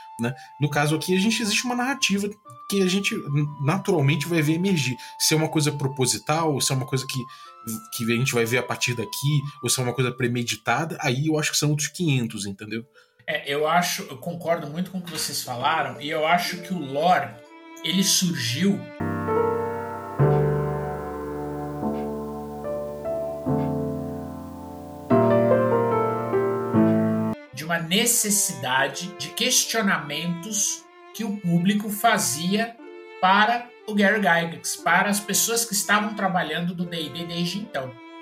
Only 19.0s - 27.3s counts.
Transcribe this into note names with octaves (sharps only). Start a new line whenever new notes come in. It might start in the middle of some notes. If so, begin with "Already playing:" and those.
Already playing: G2 E3 A#3
A4
A#4
D2 D3 G3
D2 D3 A3
D5
E5
F2 D3 A3
A#2 G3 A#3 E5
D5
C5
A#4
A4
G4
A2 E3 A3